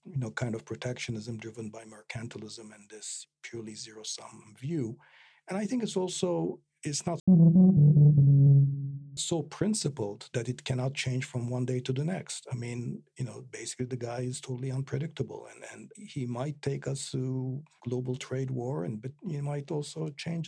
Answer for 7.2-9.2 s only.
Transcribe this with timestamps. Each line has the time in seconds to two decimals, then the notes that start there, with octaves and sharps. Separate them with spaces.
7.27 F#3
7.35 E3
7.55 F#3
7.77 D3
7.96 D3
8.17 C#3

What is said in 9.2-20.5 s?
so principled that it cannot change from one day to the next. I mean, you know, basically the guy is totally unpredictable and, and he might take us to global trade war and but he might also change